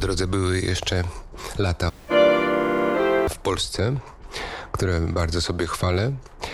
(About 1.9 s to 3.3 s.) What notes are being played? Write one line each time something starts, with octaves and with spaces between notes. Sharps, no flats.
E3 G3 A#3 D4 F4 D5
F3 A3 E4 G4 C5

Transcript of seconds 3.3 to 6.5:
w Polsce, które bardzo sobie chwalę.